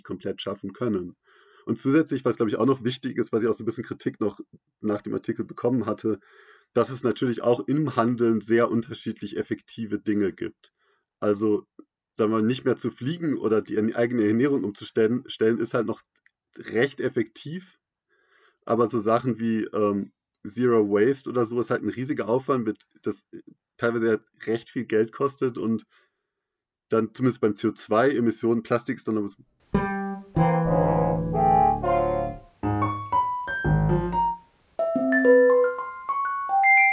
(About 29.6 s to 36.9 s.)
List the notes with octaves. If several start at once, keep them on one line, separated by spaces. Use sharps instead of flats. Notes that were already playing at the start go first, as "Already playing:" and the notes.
G3
E3 A#3 C4
D1 C#2 G#2
A3 G4 G#4
F3 F#3 F4
G#2
C#6
B5
G6
G#1
F3
A#5
E5
C4
A6
B4
C6
F6
C6
C#6
F#6
G5
C7
D7